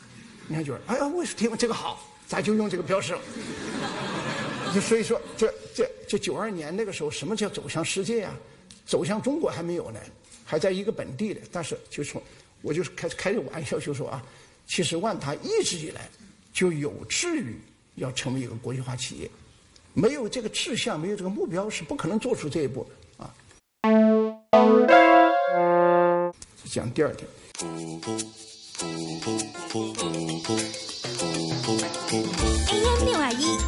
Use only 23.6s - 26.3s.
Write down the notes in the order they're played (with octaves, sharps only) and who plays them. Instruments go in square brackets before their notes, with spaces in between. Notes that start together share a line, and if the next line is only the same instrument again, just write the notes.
[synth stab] A3
A3 B3
[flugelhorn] E4 [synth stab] C5 C#5 F5
[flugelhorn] F3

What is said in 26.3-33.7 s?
讲第二点。AM 六二一